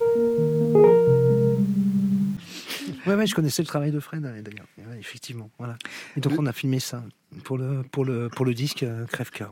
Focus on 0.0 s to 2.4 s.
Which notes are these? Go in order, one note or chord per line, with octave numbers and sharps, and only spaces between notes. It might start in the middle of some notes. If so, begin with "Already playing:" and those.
Already playing: A#4
A#3
D#3
A#3
G#4
F3 A#4
C3
G#3
G3
G3
G3
D3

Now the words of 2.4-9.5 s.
Ouais, ouais, je connaissais le travail de Fred euh, d'ailleurs. Ouais, effectivement, voilà. Et donc on a filmé ça pour le pour le pour le disque euh, Crève-cœur.